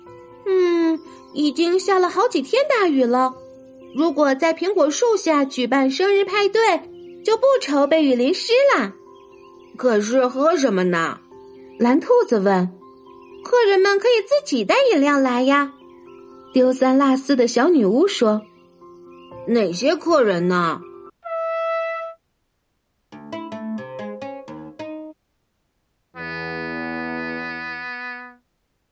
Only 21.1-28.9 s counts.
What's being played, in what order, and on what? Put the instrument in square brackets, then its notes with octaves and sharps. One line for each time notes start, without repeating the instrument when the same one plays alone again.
[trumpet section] E5
[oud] D2
E4
A3
C3
G#3
C#4
D#2
D#4
[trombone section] E2 [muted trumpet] B3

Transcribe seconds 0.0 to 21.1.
：“嗯，已经下了好几天大雨了。如果在苹果树下举办生日派对，就不愁被雨淋湿了。可是喝什么呢？”蓝兔子问。“客人们可以自己带饮料来呀。”丢三落四的小女巫说。“哪些客人呢？”